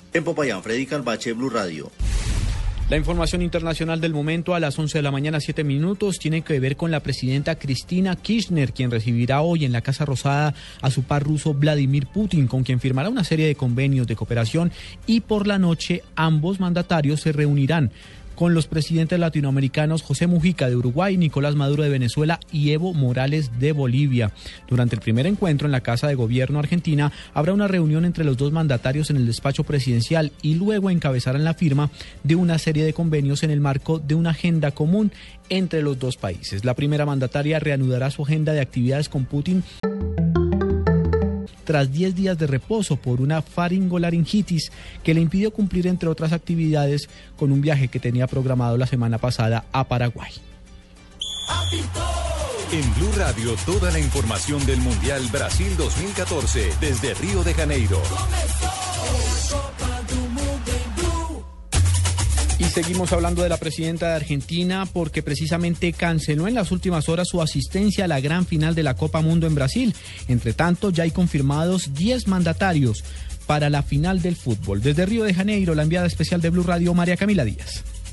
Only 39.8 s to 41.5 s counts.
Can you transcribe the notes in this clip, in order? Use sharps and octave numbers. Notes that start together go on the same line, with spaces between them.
G3 A4
E2
E3
E2 F4
G3
G4
E2
E3 A4
E2
A4
G3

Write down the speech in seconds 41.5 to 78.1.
tras 10 días de reposo por una faringolaringitis que le impidió cumplir, entre otras actividades, con un viaje que tenía programado la semana pasada a Paraguay. En Blue Radio, toda la información del Mundial Brasil 2014 desde Río de Janeiro. Y seguimos hablando de la presidenta de Argentina porque precisamente canceló en las últimas horas su asistencia a la gran final de la Copa Mundo en Brasil. Entre tanto, ya hay confirmados 10 mandatarios para la final del fútbol. Desde Río de Janeiro, la enviada especial de Blue Radio, María Camila Díaz.